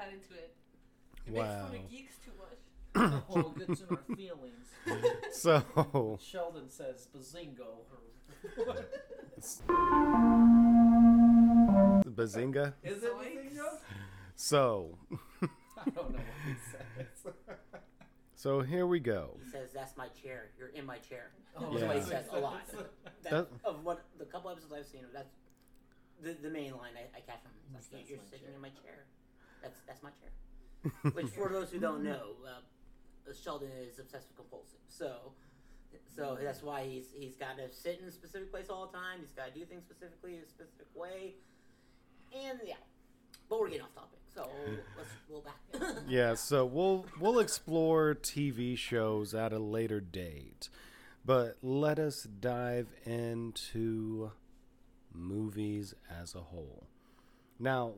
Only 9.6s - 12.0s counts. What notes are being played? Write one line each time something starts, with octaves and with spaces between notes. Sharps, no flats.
F4
D4
A#3
G3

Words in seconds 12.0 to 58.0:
Bazinga. Is it Zoinks. bazingo? So, I don't know what he says. so here we go. He says, "That's my chair. You're in my chair." Oh, That's what he says a lot. That, That- of what the couple episodes I've seen, that's the, the main line I, I catch from. him. That's, That's you're sitting chair." in my chair. That's that's my chair. Which, for those who don't know, uh, Sheldon is obsessive compulsive. So, so that's why he's he's got to sit in a specific place all the time. He's got to do things specifically in a specific way. And yeah, but we're getting off topic. So let's roll back. Yeah, so we'll we'll explore TV shows at a later date. But let us dive into movies as a whole. Now,